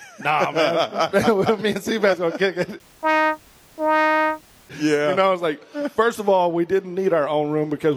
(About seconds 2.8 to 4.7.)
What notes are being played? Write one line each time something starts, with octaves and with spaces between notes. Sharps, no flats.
D#4
D#4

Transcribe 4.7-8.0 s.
Yeah. you know, I was like, first of all, we didn't need our own room because